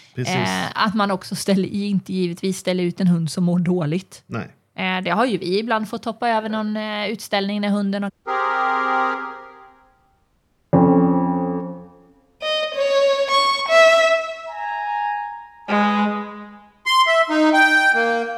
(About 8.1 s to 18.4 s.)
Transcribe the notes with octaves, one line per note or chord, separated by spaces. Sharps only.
C4 G4 G#4 A#4
F2 C4 C#4
D#5
C#5
C#6
E5
G#5 A#5
G#3 G#4 B4 G#5
C6
E5
D#4
G5
A#3